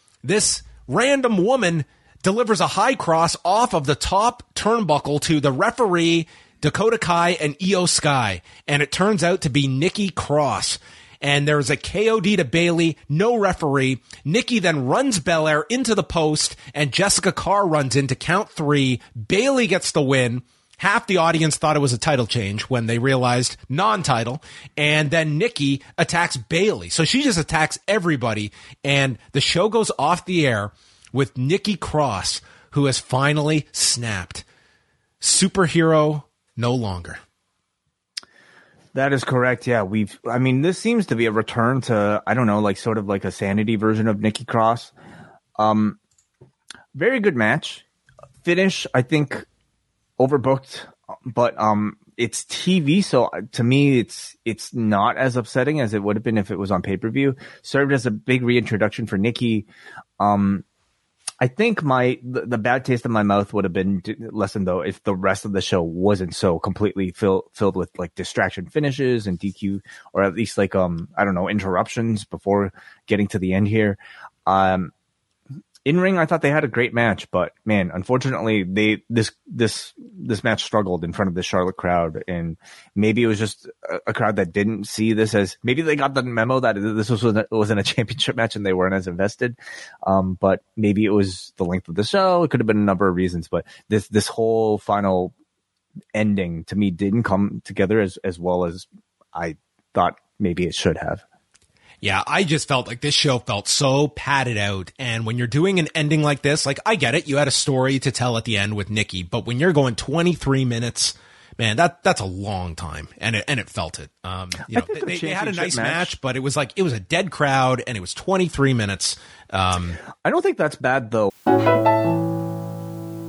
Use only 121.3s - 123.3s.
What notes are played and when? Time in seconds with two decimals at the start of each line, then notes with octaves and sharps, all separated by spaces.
121.46 A2 C#4 F#4
121.66 B4 E5
121.75 A2
121.85 E5 A5
122.04 E3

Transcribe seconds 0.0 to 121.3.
this random woman delivers a high cross off of the top turnbuckle to the referee, Dakota Kai, and IYO Sky. And it turns out to be Nikki Cross. And there's a KOD to Bayley, no referee. Nikki then runs Belair into the post, and Jessica Carr runs in to count three. Bayley gets the win. Half the audience thought it was a title change when they realized non-title. And then Nikki attacks Bayley. So she just attacks everybody. And the show goes off the air with Nikki Cross, who has finally snapped. Superhero no longer. That is correct. Yeah, we've. I mean, this seems to be a return to I don't know, like sort of like a sanity version of Nikki Cross. Um, very good match. Finish, I think, overbooked, but um, it's TV, so to me, it's it's not as upsetting as it would have been if it was on pay per view. Served as a big reintroduction for Nikki. Um, I think my the, the bad taste in my mouth would have been lessened though if the rest of the show wasn't so completely filled filled with like distraction finishes and DQ or at least like um I don't know interruptions before getting to the end here. Um, in ring, I thought they had a great match, but man, unfortunately, they this this this match struggled in front of the Charlotte crowd, and maybe it was just a, a crowd that didn't see this as maybe they got the memo that this was wasn't a championship match and they weren't as invested. Um, but maybe it was the length of the show. It could have been a number of reasons, but this this whole final ending to me didn't come together as as well as I thought maybe it should have. Yeah, I just felt like this show felt so padded out. And when you're doing an ending like this, like I get it, you had a story to tell at the end with Nikki, but when you're going 23 minutes, man, that that's a long time, and it and it felt it. Um, you know, they, they had a nice match. match- but it was like it was a dead crowd, and it was 23 minutes. Um, I don't think that's bad though.